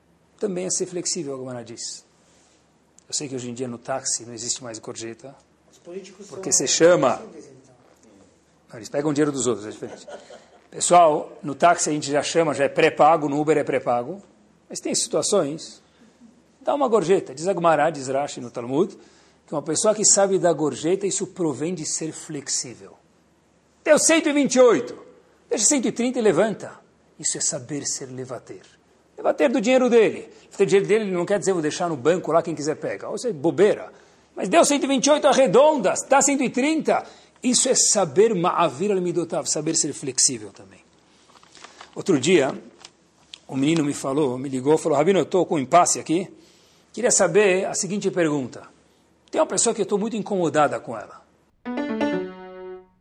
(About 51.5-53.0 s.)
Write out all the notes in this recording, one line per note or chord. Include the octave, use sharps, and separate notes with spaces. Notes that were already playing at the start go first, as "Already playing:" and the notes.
B3
D4
A3
D4
F#3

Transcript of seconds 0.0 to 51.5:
também é ser flexível, a Gomara diz. Eu sei que hoje em dia no táxi não existe mais gorjeta. Porque se chama... Eles pegam dinheiro dos outros, é diferente. Pessoal, no táxi a gente já chama, já é pré-pago, no Uber é pré-pago. Mas tem situações, dá uma gorjeta. Diz Agmará, diz Rashi no Talmud, que uma pessoa que sabe dar gorjeta, isso provém de ser flexível. Deu 128, deixa 130 e levanta. Isso é saber ser levater. Levater do dinheiro dele. O dinheiro dele não quer dizer vou deixar no banco lá, quem quiser pega. Ou seja, bobeira. Mas deu 128 arredondas, dá 130. Isso é saber ma'avir al-midotav, saber ser flexível também. Outro dia, o menino me falou, me ligou, falou, Rabino, eu estou com um impasse aqui, queria saber a seguinte pergunta. Tem uma pessoa que eu estou muito incomodada com ela.